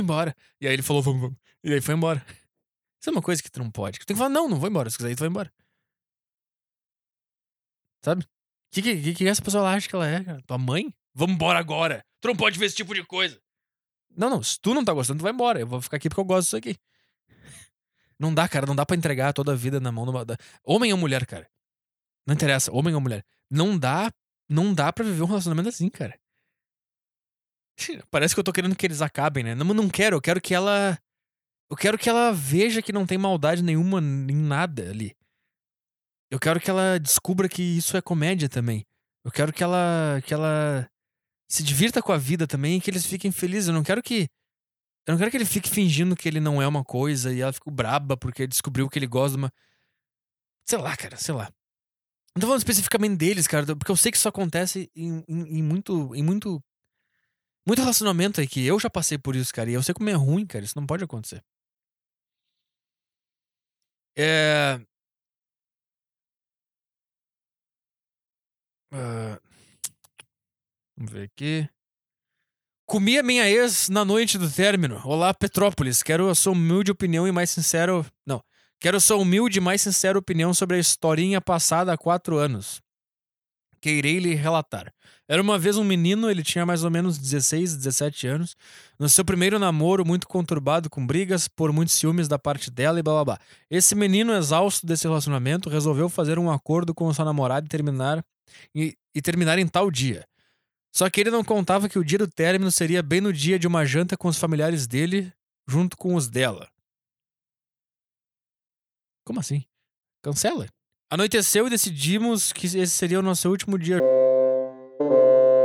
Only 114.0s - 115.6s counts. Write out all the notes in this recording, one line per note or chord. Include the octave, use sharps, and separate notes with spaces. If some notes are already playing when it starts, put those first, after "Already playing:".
Already playing: C3
D3
C3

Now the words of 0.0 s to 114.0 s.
embora. E aí ele falou, vamos, vamos. E aí foi embora. Isso é uma coisa que tu não pode. Tu tem que falar, não, não vou embora. Se quiser tu vai embora. Sabe? O que, que, que essa pessoa acha que ela é, cara? Tua mãe? Vamos embora agora. Tu não pode ver esse tipo de coisa. Não, não. Se tu não tá gostando, tu vai embora. Eu vou ficar aqui porque eu gosto disso aqui. Não dá, cara. Não dá para entregar toda a vida na mão de uma. Homem ou mulher, cara. Não interessa, homem ou mulher. Não dá, não dá para viver um relacionamento assim, cara. Parece que eu tô querendo que eles acabem, né? Não, não quero, eu quero que ela. Eu quero que ela veja que não tem maldade nenhuma em nada ali. Eu quero que ela descubra que isso é comédia também. Eu quero que ela que ela se divirta com a vida também e que eles fiquem felizes. Eu não quero que eu não quero que ele fique fingindo que ele não é uma coisa e ela fique braba porque descobriu que ele gosta de uma sei lá, cara, sei lá. Não tô falando especificamente deles, cara, porque eu sei que isso acontece em, em, em muito. em muito. Muito relacionamento aí que eu já passei por isso, cara. E eu sei como é ruim, cara. Isso não pode acontecer. É. Uh, vamos ver aqui. Comi a minha ex na noite do término. Olá, Petrópolis. Quero a sua humilde opinião e mais sincero. Não. Quero sua humilde e mais sincera opinião sobre a historinha passada há quatro anos. Que irei lhe relatar. Era uma vez um menino, ele tinha mais ou menos 16, 17 anos, no seu primeiro namoro, muito conturbado com brigas, por muitos ciúmes da parte dela e blá blá blá. Esse menino, exausto desse relacionamento, resolveu fazer um acordo com sua namorada e terminar, e, e terminar em tal dia. Só que ele não contava que o dia do término seria bem no dia de uma janta com os familiares dele, junto com os dela. Como assim? Cancela. Anoiteceu e decidimos que esse seria o nosso último dia